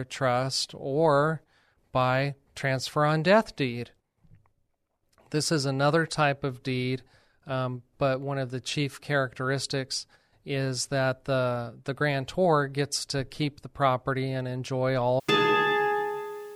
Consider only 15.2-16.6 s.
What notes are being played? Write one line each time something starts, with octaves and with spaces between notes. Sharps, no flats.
G#4 A5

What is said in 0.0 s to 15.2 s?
trust, or by transfer on death deed. This is another type of deed, um, but one of the chief characteristics is that the the grantor gets to keep the property and enjoy all